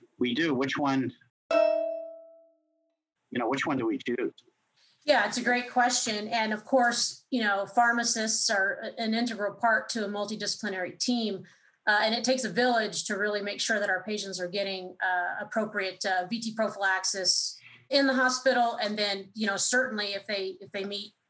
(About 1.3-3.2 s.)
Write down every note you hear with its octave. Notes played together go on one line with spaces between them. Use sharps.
D#4 E5